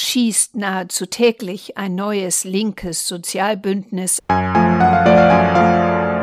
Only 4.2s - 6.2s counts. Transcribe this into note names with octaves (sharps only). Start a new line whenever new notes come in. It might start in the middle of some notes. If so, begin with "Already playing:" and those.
F#2 G#5
F3 A3 G#5
F#2 F#5
F5
F3 A3 D5
F5
F#2 G#5
F3 A3 F5